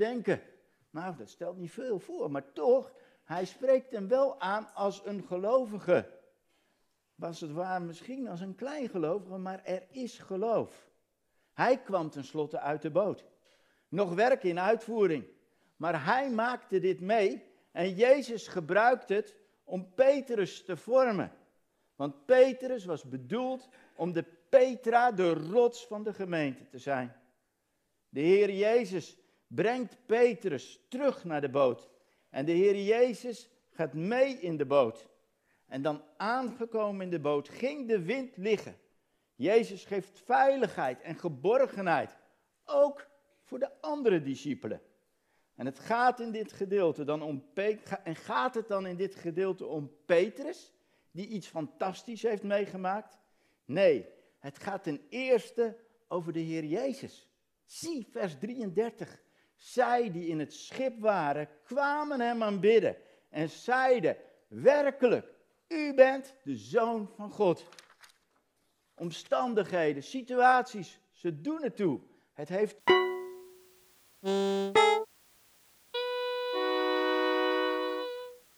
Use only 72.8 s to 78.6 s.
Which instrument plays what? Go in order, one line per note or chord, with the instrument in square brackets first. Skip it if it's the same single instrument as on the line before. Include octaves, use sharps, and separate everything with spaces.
[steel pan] F#4 B5
[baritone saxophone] G3
[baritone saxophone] G#4 [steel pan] A4
[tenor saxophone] B4
[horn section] D#4 F#4